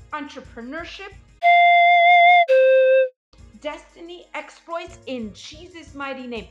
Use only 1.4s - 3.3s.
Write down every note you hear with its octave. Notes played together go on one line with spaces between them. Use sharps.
F5
C5